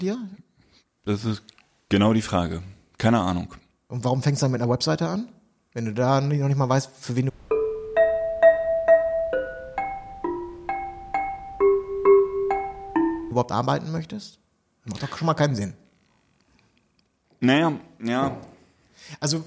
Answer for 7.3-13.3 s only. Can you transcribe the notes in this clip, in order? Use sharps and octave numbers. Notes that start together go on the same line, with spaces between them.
A4
E5
E5
E5
C5
G5
F4
G5
G5
G4
G4
G5
E4